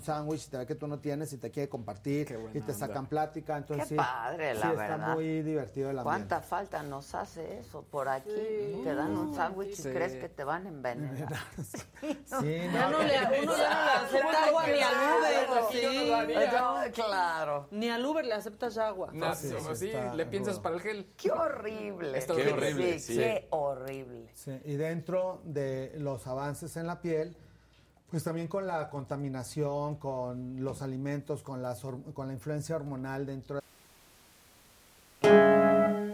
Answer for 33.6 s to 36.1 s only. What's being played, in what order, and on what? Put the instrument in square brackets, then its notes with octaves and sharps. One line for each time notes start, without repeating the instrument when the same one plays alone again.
[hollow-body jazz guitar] G2 G#4 [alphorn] C#3 [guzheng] G#3 [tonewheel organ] E5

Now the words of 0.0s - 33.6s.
sándwich y te ve que tú no tienes y te quiere compartir y te onda. sacan plática. Entonces, Qué sí, padre, sí la está verdad. muy divertido el ambiente. ¿Cuánta falta nos hace eso por aquí? Te dan un sándwich Sí. y crees que te van a envenenar. Sí, Ya no le, uno ya no le acepta agua ni al Uber, no sí. Claro. Ni al Uber le aceptas agua. No, sí, sí, sí, está le piensas para el gel. Qué horrible. Está horrible, sí, sí. Qué horrible. Sí, y dentro de los avances en la piel, pues también con la contaminación, con los alimentos, con, las con la influencia hormonal dentro